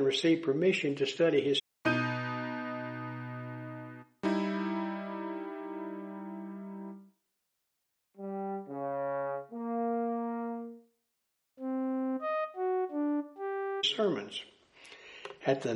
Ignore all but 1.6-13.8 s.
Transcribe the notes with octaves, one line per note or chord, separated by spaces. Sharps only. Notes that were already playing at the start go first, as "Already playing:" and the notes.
B2 D#4 G6 D#7
G3 D#4 E4
G3
C#3
A#3
C4
D#5
F#4
D4
G4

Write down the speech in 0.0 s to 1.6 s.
received permission to study his